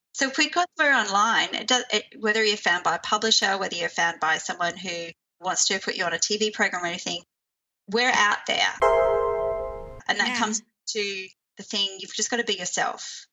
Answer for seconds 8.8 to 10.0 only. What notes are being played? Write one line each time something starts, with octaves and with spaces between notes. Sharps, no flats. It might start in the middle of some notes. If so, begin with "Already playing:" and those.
G#4 A#4 C5 E5 C6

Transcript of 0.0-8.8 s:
So if we got through online, it does, it, whether you're found by a publisher, whether you're found by someone who wants to put you on a TV program or anything, we're out there.